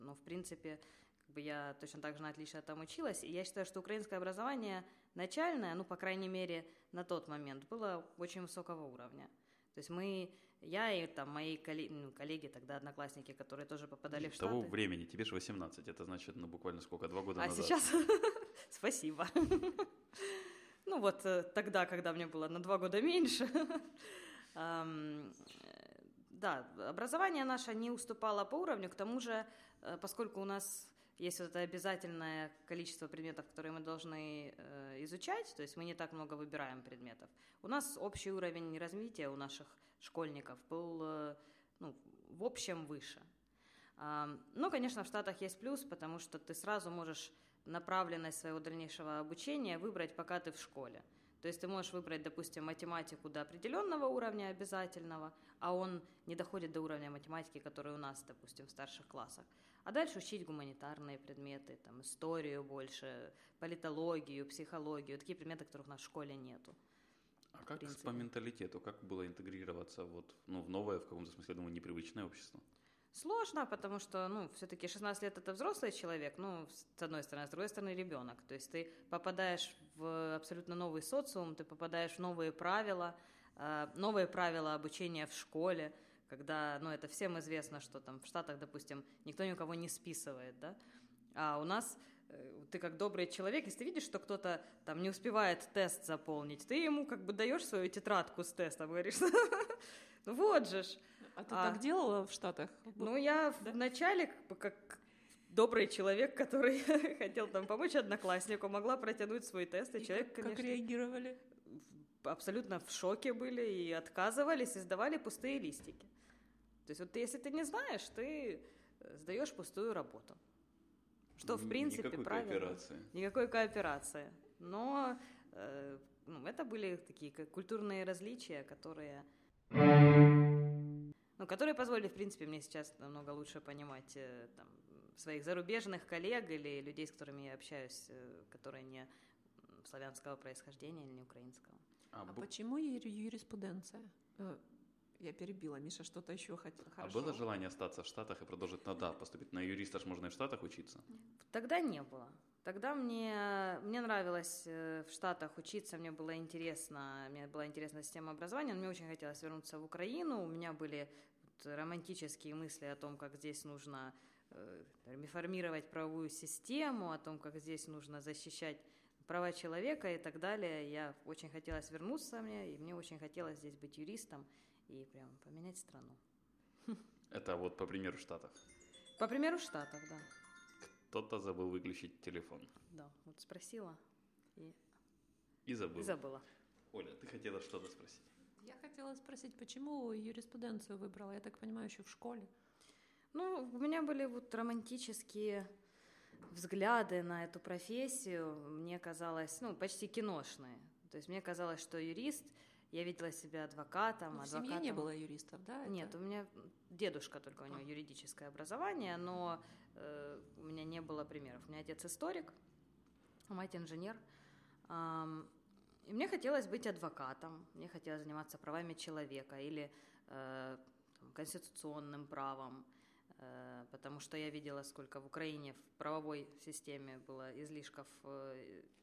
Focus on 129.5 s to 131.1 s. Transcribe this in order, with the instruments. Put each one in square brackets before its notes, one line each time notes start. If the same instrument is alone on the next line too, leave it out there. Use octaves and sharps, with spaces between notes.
[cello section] D3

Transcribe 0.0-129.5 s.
Но, в принципе, как бы я точно так же на отлично там училась. И я считаю, что украинское образование начальное, ну, по крайней мере, на тот момент, было очень высокого уровня. То есть мы, я и там мои коллеги, ну, коллеги тогда одноклассники, которые тоже попадали и в Штаты. того времени, тебе же 18, это значит, ну, буквально сколько, два года а назад. А сейчас? Спасибо. Ну вот тогда, когда мне было на два года меньше, да, образование наше не уступало по уровню, к тому же, поскольку у нас есть вот это обязательное количество предметов, которые мы должны э, изучать, то есть мы не так много выбираем предметов. У нас общий уровень развития у наших школьников был э, ну, в общем выше. Э, ну, конечно, в Штатах есть плюс, потому что ты сразу можешь направленность своего дальнейшего обучения выбрать, пока ты в школе. То есть ты можешь выбрать, допустим, математику до определенного уровня обязательного, а он не доходит до уровня математики, который у нас, допустим, в старших классах. А дальше учить гуманитарные предметы, там, историю больше, политологию, психологию, такие предметы, которых у нас в школе нету. А как по менталитету, как было интегрироваться вот, ну, в новое, в каком-то смысле, думаю, непривычное общество? Сложно, потому что, ну, все-таки 16 лет это взрослый человек, ну, с одной стороны, а с другой стороны, ребенок. То есть ты попадаешь в абсолютно новый социум, ты попадаешь в новые правила, новые правила обучения в школе, когда, ну, это всем известно, что там в Штатах, допустим, никто никого не списывает, да, а у нас ты как добрый человек, если ты видишь, что кто-то там не успевает тест заполнить, ты ему как бы даешь свою тетрадку с тестом, говоришь, вот же ж. А ты а, так делала в Штатах? Ну, я да? в начале, как добрый человек, который хотел там помочь однокласснику, могла протянуть свой тест, и, и человек, как, конечно... Как реагировали? Абсолютно в шоке были и отказывались, и сдавали пустые листики. То есть вот если ты не знаешь, ты э, сдаешь пустую работу. Что, в принципе, Никакой правильно. кооперации. Никакой кооперации. Но э, ну, это были такие как культурные различия, которые,